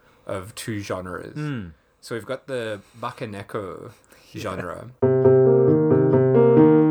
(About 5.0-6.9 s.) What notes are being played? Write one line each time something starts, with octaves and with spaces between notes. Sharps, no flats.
C3
C3
A#3
D#3
C3
C3
A#3
D#3